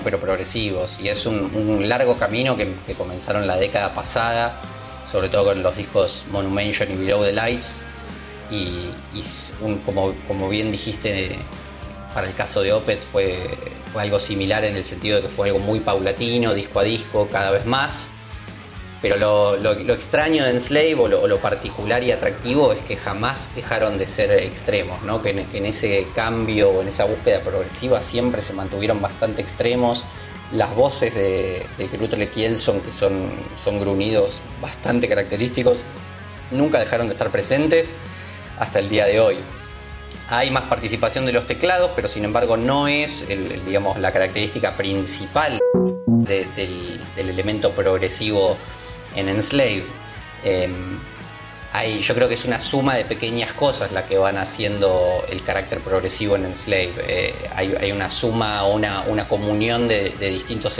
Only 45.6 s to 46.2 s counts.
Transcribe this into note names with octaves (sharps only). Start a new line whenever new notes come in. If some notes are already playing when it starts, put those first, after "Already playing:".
Already playing: B4
F#3
A#2